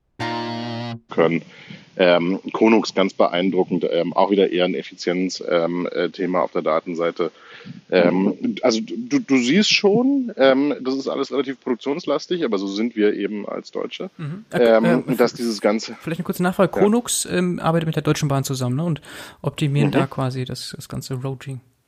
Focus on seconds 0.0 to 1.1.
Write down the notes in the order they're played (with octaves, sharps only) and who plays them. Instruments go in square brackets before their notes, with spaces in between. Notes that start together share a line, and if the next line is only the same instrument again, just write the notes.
[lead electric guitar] A#2 [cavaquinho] D#4 F4 A#5